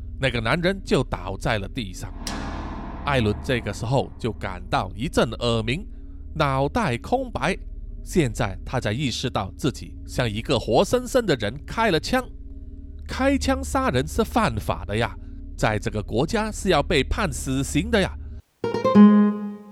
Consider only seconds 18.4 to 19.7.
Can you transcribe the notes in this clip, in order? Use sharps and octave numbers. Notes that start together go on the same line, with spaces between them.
A#4
A#4
C5
G#3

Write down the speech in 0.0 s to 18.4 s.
那个男人就倒在了地上。艾伦这个时候就感到一阵耳鸣，脑袋空白。现在他才意识到自己向一个活生生的人开了枪，开枪杀人是犯法的呀，在这个国家是要被判死刑的呀。